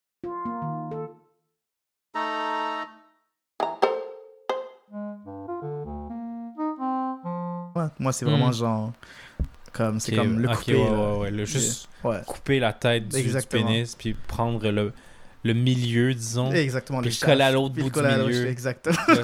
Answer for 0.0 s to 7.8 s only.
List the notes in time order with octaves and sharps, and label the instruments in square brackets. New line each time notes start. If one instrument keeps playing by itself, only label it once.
[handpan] F4
A#3
D#3
A4
[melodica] A3 D#4 A4 A#5
[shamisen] E3 A#5
A4 A#4 C5
C5
[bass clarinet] G#3
G2
F4
D3
D2
A#3
D#4
C4
F3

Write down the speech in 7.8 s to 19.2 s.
Là. Moi, c'est vraiment Hmm. genre. Comme, c'est comme le couper. ouais, ouais, ouais, le juste Ouais. couper la tête du, pénis, puis prendre le, le milieu, disons. Exactement. Puis le le coller à l'autre bout du milieu. Exactement.